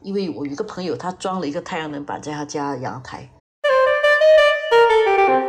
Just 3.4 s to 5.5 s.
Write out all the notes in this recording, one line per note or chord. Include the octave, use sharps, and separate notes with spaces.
D5
C5
D5
D5
D#5
D5
A#4
A4
G4
G4
C4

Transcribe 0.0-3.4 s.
因为我有一个朋友，他装了一个太阳能板在他家阳台。